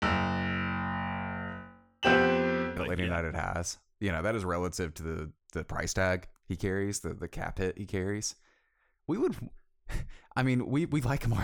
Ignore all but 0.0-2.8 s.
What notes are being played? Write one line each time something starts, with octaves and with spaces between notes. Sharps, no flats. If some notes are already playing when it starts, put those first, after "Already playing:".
F#1 E6
F2 B3 C4 G4 E7 F#7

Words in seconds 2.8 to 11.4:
that Atlanta yeah. United has. You know, that is relative to the the price tag he carries, the the cap hit he carries. We would, I mean, we we like Amar.